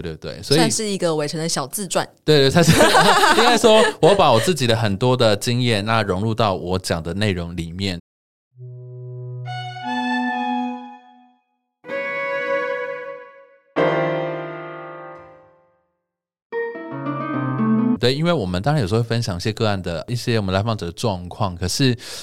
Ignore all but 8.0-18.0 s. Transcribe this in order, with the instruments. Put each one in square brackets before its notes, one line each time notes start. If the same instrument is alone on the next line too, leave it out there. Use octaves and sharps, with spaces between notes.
[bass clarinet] B2
[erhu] F#5
[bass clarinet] B3 [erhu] A5
[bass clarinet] B3 [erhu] G#5
[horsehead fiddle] B4 C#5
[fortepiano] D#3 F3 D4 E4 G4 C5
[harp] A#4
E4
C#3
D4
D#4
C3
A3
B3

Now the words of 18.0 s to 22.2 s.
对，因为我们当然有时候会分享一些个案的一些我们来访者的状况，可是